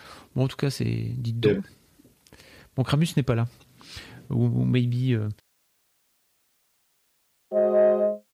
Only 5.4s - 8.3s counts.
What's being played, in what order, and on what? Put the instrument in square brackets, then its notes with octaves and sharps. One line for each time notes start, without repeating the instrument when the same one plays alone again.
[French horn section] G#3 F#4 C5 D#5